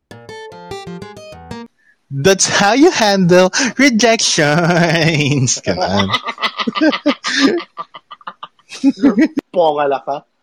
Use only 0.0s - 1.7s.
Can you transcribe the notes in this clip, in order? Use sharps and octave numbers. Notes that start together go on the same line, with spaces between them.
A#2
A4
F3
G4
F3
G#3
D#5
E2
A#3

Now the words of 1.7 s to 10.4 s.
That's how you handle rejections. Ganon. Pongala ka.